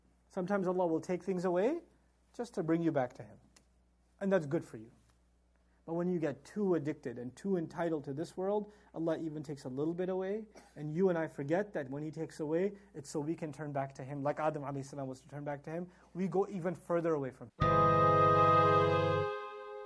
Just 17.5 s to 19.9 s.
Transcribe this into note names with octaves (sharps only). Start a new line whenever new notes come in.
G1 A#2 E3 G#4 C5 D#5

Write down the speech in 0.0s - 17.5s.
Sometimes Allah will take things away just to bring you back to Him. And that's good for you. But when you get too addicted and too entitled to this world, Allah even takes a little bit away, and you and I forget that when He takes away, it's so we can turn back to Him. Like Adam salam was to turn back to Him, we go even further away from